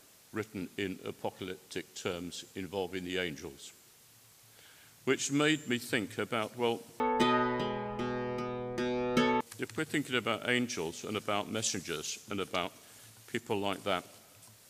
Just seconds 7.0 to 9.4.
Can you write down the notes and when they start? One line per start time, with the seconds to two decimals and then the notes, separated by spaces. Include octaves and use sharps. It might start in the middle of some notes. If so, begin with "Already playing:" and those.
Already playing: B3 A4 C#5
7.20 B2 B4 D#5
7.60 G#3
7.99 B2
8.38 B3
8.78 B2
9.17 B3 A4 C#5